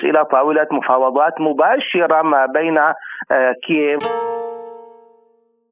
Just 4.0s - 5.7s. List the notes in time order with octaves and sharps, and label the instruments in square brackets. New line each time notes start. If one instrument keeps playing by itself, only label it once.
[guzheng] A#3 A4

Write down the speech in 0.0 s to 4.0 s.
إلى طاولة مفاوضات مباشرة ما بين كييف